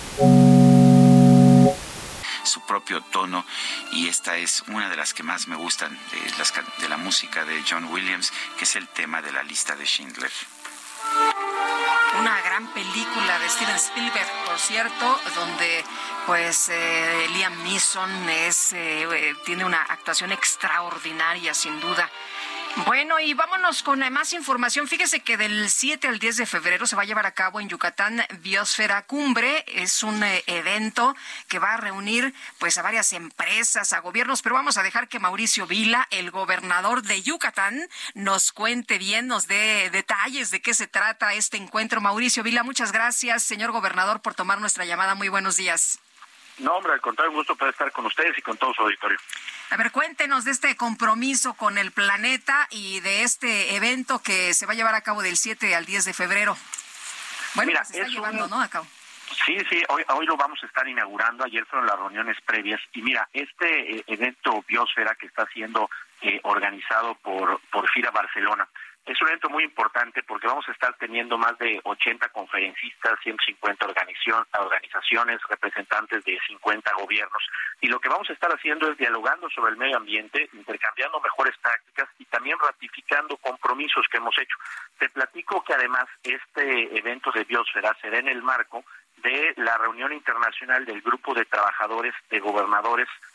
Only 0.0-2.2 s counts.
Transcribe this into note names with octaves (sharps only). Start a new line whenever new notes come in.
C#3 F#3 B3